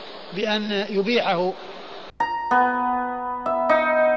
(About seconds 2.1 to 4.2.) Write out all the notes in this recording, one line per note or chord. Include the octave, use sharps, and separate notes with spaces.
A#5
B3
E5
D#4